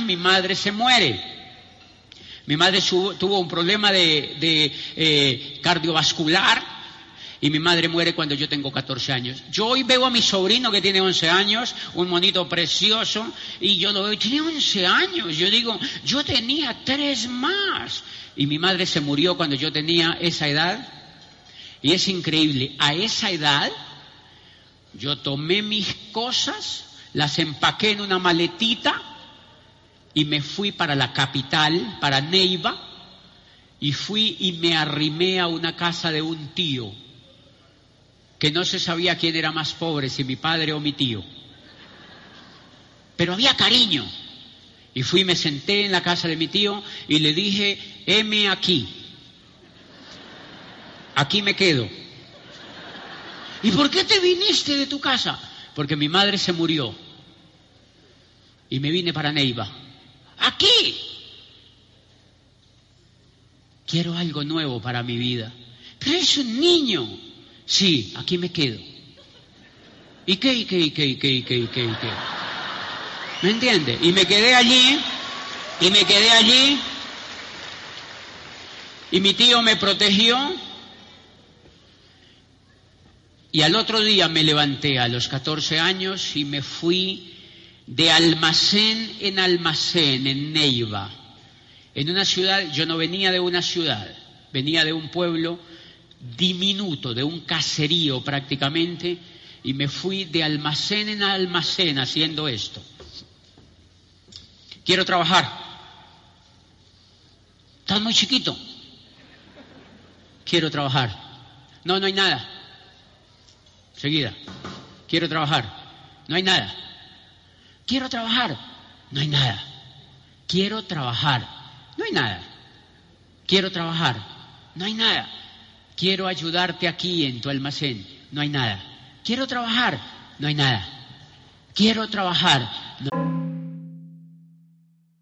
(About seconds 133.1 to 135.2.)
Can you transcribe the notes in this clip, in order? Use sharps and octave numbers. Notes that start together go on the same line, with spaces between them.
E3 F3 C4 D4 A#4 C#5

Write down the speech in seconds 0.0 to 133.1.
mi madre se muere. Mi madre tuvo un problema de, eh, cardiovascular y mi madre muere cuando yo tengo 14 años. Yo hoy veo a mi sobrino que tiene 11 años, un monito precioso, y yo lo veo, tiene 11 años. Yo digo, yo tenía tres más. Y mi madre se murió cuando yo tenía esa edad. Y es increíble, a esa edad yo tomé mis cosas, las empaqué en una maletita y me fui para la capital, para Neiva, y fui y me arrimé a una casa de un tío que no se sabía quién era más pobre, si mi padre o mi tío. Pero había cariño. Y fui me senté en la casa de mi tío y le dije, heme aquí. Aquí me quedo. ¿Y por qué te viniste de tu casa? Porque mi madre se murió. Y me vine para Neiva. Aquí. Quiero algo nuevo para mi vida. Pero es un niño. Sí, aquí me quedo. ¿Y qué, y qué, y qué, y qué, y qué, qué, qué? ¿Me entiende? Y me quedé allí, y me quedé allí, y mi tío me protegió, y al otro día me levanté a los 14 años y me fui de almacén en almacén en Neiva, En una ciudad, yo no venía de una ciudad, venía de un pueblo diminuto, de un caserío prácticamente, y me fui de almacén en almacén haciendo esto. Quiero trabajar. Estás muy chiquito. Quiero trabajar. No, no hay nada. Seguida. Quiero trabajar. No hay nada. Quiero trabajar. No hay nada. Quiero trabajar. No hay nada. Quiero trabajar. No hay nada. Quiero ayudarte aquí en tu almacén. No hay nada. Quiero trabajar. No hay nada. Quiero trabajar. No